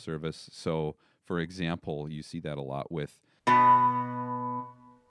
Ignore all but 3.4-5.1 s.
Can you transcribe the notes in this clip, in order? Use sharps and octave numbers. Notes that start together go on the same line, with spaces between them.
B2 B3 F#4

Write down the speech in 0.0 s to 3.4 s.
service. So, for example, you see that a lot with